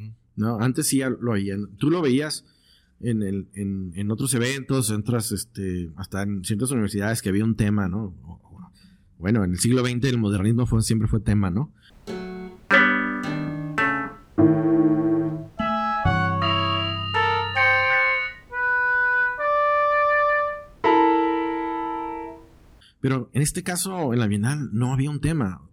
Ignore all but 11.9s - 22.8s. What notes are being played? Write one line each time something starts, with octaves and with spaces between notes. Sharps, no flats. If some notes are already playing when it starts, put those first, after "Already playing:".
F#3 A3
G3 B3 D4 C#5
D#3 D4
C#3 A3
A2 D#3
A3 E5 G#5 F#7
G2 C3 E3 C#5 F#5
E4 D#6 A#6 F7
A4 A#4 A6
C5 G5 A#6 C#7 F#7
F#6 A6 B6
B4
D5
E4 A4 A#4 A#5 B5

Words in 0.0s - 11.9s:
¿no? Antes sí lo veían. Tú lo veías en, el, en, otros eventos, entras este, hasta en ciertas universidades que había un tema, ¿no? Bueno, en el siglo XX el modernismo fue, siempre fue tema, ¿no?